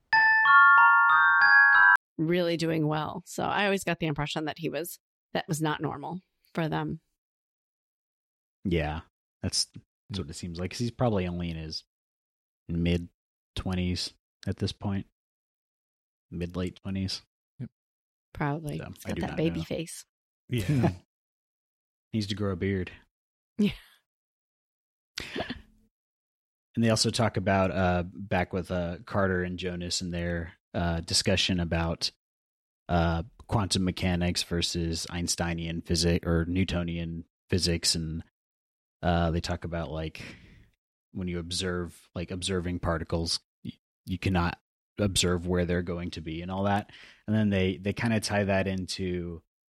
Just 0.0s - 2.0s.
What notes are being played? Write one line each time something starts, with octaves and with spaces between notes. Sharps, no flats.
A5 A6
C#6 F6
A#5
D#6 G6
G#5 G#6
B5 E6 G6